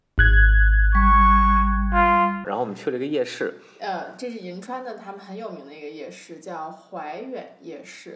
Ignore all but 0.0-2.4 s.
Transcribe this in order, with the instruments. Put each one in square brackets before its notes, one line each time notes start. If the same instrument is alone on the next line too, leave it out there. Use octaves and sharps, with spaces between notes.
[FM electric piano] G#1 F#6 G#6
[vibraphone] G3 [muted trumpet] C#6
[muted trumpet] F4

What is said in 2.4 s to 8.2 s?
然后我们去了一个夜市，呃，这是银川的，他们很有名的一个夜市，叫怀远夜市。